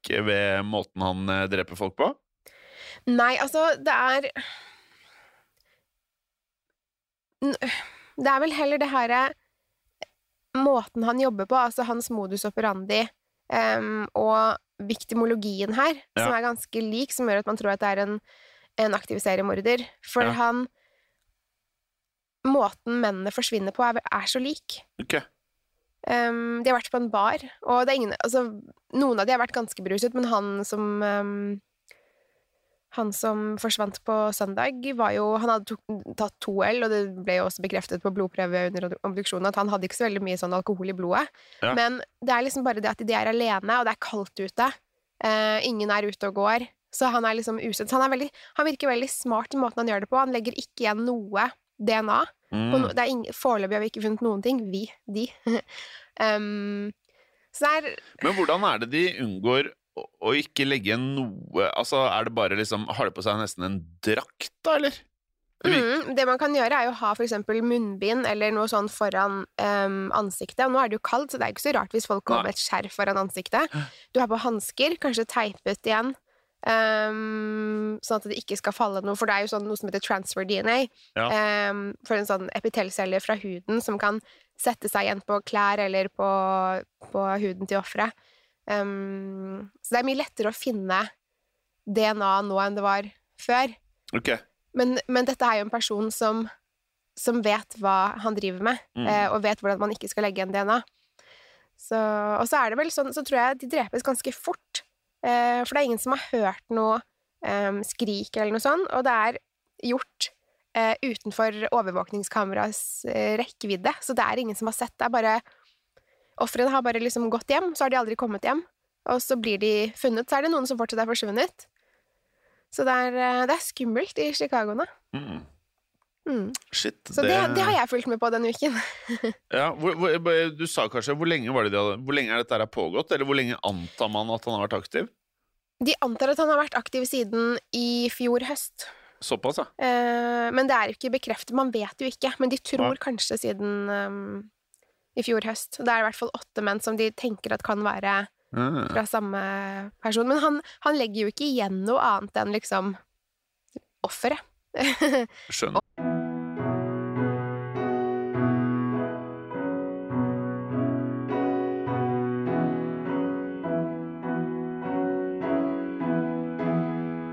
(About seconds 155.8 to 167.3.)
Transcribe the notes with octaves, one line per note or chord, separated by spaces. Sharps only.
E3 B3 E4
B2 F#3 E4 G#4
B2 B3 G#4 B4
G#3 B3 F#4
B2 B3 E4 G#4
G#3 E4 G#4 B4
F#3 C#4 G#4 B4
B2 F#3 B3 G#4 B4
B2 G#3 C#4 E4
G#3 C#4 F#4 B4
B2 B3 F#4 B4
C#3 E3 G#3 B3 F#4
F#3 C#4 G#4 B4
E3 B3 E4 B4
E3 B3 F#4 B4
F#3 C#4 F#4 B4
F#3 C#4 E4 G#4 B4
E3 B3 E4 B4
E3 B3 E4 G#4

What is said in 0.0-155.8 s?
ved måten han eh, dreper folk på? Nei, altså, det er Det er vel heller det herre Måten han jobber på, altså hans modus operandi um, og viktimologien her, som er ganske lik, som gjør at man tror at det er en, en aktiv seriemorder. For Ja. han Måten mennene forsvinner på, er, er så lik. Okay. Um, de har vært på en bar, og det er ingen altså, Noen av de har vært ganske beruset, men han som um, Han som forsvant på søndag, var jo Han hadde tok, tatt to øl, og det ble jo også bekreftet på blodprøve under obduksjonen at han hadde ikke så veldig mye sånn alkohol i blodet. Ja. Men det er liksom bare det at de er alene, og det er kaldt ute. Uh, ingen er ute og går, så han er liksom usett. Han, han virker veldig smart i måten han gjør det på. Han legger ikke igjen noe DNA. Mm. det er Foreløpig har vi ikke funnet noen ting. Vi. De. um, så det er Men hvordan er det de unngår å, å ikke legge noe Altså, er det bare liksom Har de på seg nesten en drakt, da, eller? Mm, Det man kan gjøre, er å ha eksempel munnbind eller noe sånn foran um, ansiktet. Og nå er det jo kaldt, så det er ikke så rart hvis folk går med et skjerf foran ansiktet. Du har på hansker, kanskje teipet igjen. Um, sånn at det ikke skal falle noe, for det er jo sånn noe som heter transfer DNA. Ja. Um, for en sånn epitellcelle fra huden som kan sette seg igjen på klær eller på, på huden til offeret. Um, så det er mye lettere å finne DNA nå enn det var før. Okay. Men, men dette er jo en person som, som vet hva han driver med, Mm. eh, og vet hvordan man ikke skal legge igjen DNA. Så, og så er det vel sånn, så tror jeg de drepes ganske fort. Eh, for det er ingen som har hørt noe eh, skrik eller noe sånt, og det er gjort eh, utenfor overvåkningskameras eh, rekkevidde, så det er ingen som har sett det. er bare Ofrene har bare liksom gått hjem, så har de aldri kommet hjem. Og så blir de funnet, så er det noen som fortsatt er forsvunnet. Så det er, det er skummelt i Chicago nå. Mm. Mm. Shit. Så det, det har jeg fulgt med på denne uken. Ja, hvor, hvor, du sa kanskje Hvor lenge var det de hadde Hvor lenge er dette her pågått, eller hvor lenge antar man at han har vært aktiv? De antar at han har vært aktiv siden i fjor høst. Såpass, ja. Eh, men det er jo ikke bekreftet, man vet jo ikke. Men de tror ja. kanskje siden um, i fjor høst. Det er i hvert fall åtte menn som de tenker at kan være Mm. fra samme person. Men han, han legger jo ikke igjen noe annet enn liksom offeret. Skjønner.